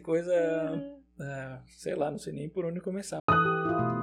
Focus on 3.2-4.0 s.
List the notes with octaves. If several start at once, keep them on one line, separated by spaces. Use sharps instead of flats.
E3 A4 D#6 F#6
G4
E4 F4
B2 A3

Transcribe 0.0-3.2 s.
coisa, uhum. uh, sei lá, não sei nem por onde começar,